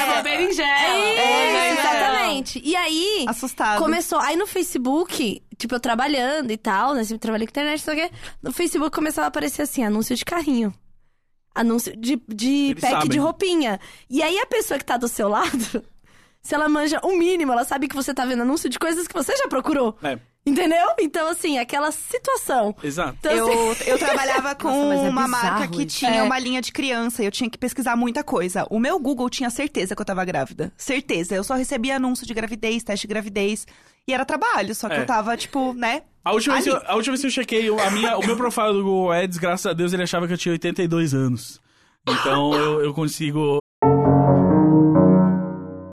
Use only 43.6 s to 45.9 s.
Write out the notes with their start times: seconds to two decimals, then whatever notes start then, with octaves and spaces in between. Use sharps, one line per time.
43.82 F#1 A4
44.05 F#1
44.27 F#2
44.50 D#3
44.73 D#3
44.95 F#2